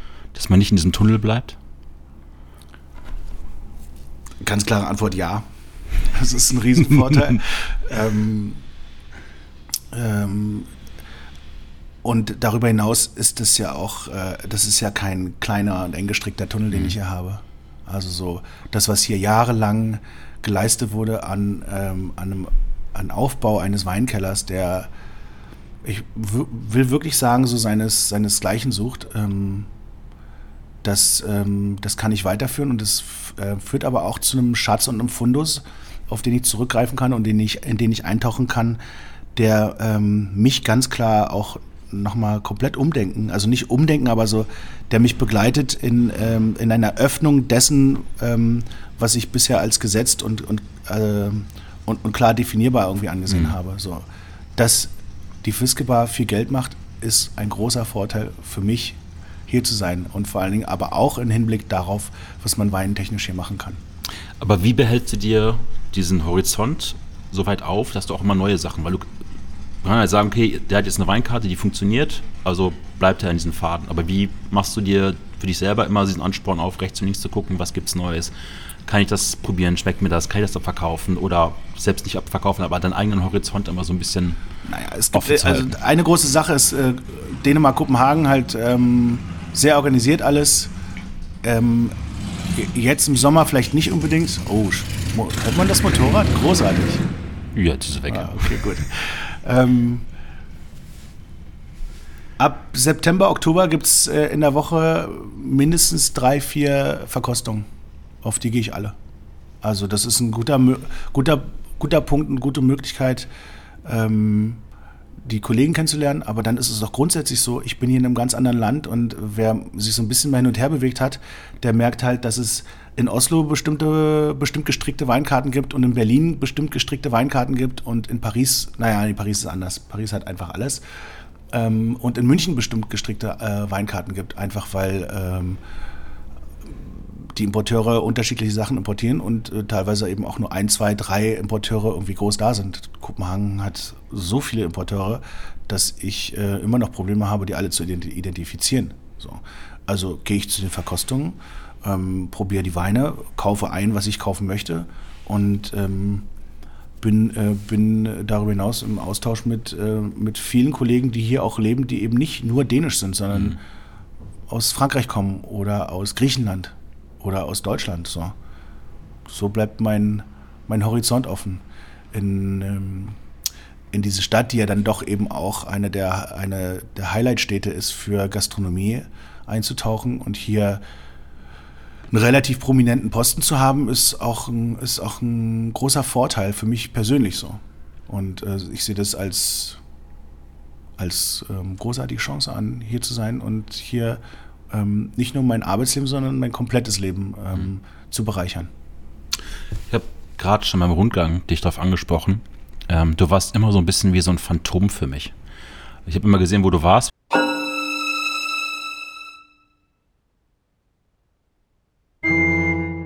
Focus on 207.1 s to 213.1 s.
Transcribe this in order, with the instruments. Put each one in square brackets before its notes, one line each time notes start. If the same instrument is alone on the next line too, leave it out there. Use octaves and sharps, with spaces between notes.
[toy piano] D4 C5 A#5 [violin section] E6
[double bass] F2 E3 [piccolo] C7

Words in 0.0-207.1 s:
dass man nicht in diesem Tunnel bleibt? Ganz klare Antwort ja. Das ist ein Riesenvorteil. ähm, ähm, und darüber hinaus ist es ja auch, äh, das ist ja kein kleiner und eng gestrickter Tunnel, den mhm. ich hier habe. Also so das, was hier jahrelang geleistet wurde an, ähm, an, einem, an Aufbau eines Weinkellers, der, ich will wirklich sagen, so seines, seinesgleichen sucht. Ähm, das, ähm, das kann ich weiterführen und das äh, führt aber auch zu einem Schatz und einem Fundus, auf den ich zurückgreifen kann und den ich, in den ich eintauchen kann, der ähm, mich ganz klar auch nochmal komplett umdenken, also nicht umdenken, aber so, der mich begleitet in, ähm, in einer Öffnung dessen, ähm, was ich bisher als gesetzt und, und, äh, und, und, klar definierbar irgendwie angesehen mhm. habe. So, dass die Fiskebar viel Geld macht, ist ein großer Vorteil für mich hier zu sein und vor allen Dingen aber auch im Hinblick darauf, was man weinentechnisch hier machen kann. Aber wie behältst du dir diesen Horizont so weit auf, dass du auch immer neue Sachen, weil du man kann halt sagen, okay, der hat jetzt eine Weinkarte, die funktioniert, also bleibt er in diesen Faden. Aber wie machst du dir für dich selber immer diesen Ansporn auf, rechts und links zu gucken, was gibt es Neues? Kann ich das probieren? Schmeckt mir das? Kann ich das abverkaufen? Oder selbst nicht abverkaufen, aber deinen eigenen Horizont immer so ein bisschen. Naja, es gibt, also eine große Sache ist äh, Dänemark, Kopenhagen halt ähm, sehr organisiert alles. Ähm, jetzt im Sommer vielleicht nicht unbedingt. Oh, hört man das Motorrad? Großartig. Ja, jetzt ist es weg. Ah, okay, gut. Ähm, ab September, Oktober gibt es äh, in der Woche mindestens drei, vier Verkostungen. Auf die gehe ich alle. Also das ist ein guter, guter, guter Punkt, eine gute Möglichkeit, ähm, die Kollegen kennenzulernen, aber dann ist es doch grundsätzlich so, ich bin hier in einem ganz anderen Land und wer sich so ein bisschen mal hin und her bewegt hat, der merkt halt, dass es in Oslo bestimmte, bestimmt gestrickte Weinkarten gibt und in Berlin bestimmt gestrickte Weinkarten gibt und in Paris, naja, in Paris ist anders, Paris hat einfach alles. Ähm, und in München bestimmt gestrickte äh, Weinkarten gibt, einfach weil ähm, die Importeure unterschiedliche Sachen importieren und äh, teilweise eben auch nur ein, zwei, drei Importeure irgendwie groß da sind. Kopenhagen hat so viele Importeure, dass ich äh, immer noch Probleme habe, die alle zu identifizieren. So. Also gehe ich zu den Verkostungen, ähm, probiere die Weine, kaufe ein, was ich kaufen möchte und ähm, bin, äh, bin darüber hinaus im Austausch mit, äh, mit vielen Kollegen, die hier auch leben, die eben nicht nur dänisch sind, sondern mhm. aus Frankreich kommen oder aus Griechenland oder aus Deutschland. So, so bleibt mein, mein Horizont offen. In, ähm, in diese Stadt, die ja dann doch eben auch eine der, eine der Highlight-Städte ist für Gastronomie, einzutauchen und hier einen relativ prominenten Posten zu haben, ist auch ein, ist auch ein großer Vorteil für mich persönlich so. Und äh, ich sehe das als, als ähm, großartige Chance an, hier zu sein und hier ähm, nicht nur mein Arbeitsleben, sondern mein komplettes Leben ähm, mhm. zu bereichern. Ich habe gerade schon beim Rundgang dich darauf angesprochen. Ähm, du warst immer so ein bisschen wie so ein Phantom für mich. Ich habe immer gesehen, wo du warst.